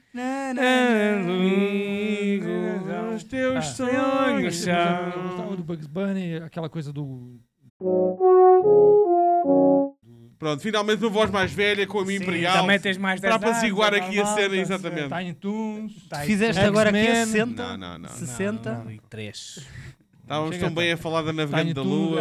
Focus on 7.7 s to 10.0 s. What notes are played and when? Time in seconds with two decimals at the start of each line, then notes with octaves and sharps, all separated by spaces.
7.80 G#2 F#3
8.21 F#4
8.63 F2 C#3 F3 G#4
9.05 F4
9.45 F#2 D#3 F#3 C#4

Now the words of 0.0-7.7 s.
na, na, Os teus Ah. sonhos são- são- Gostava do Bugs Bunny, aquela coisa do.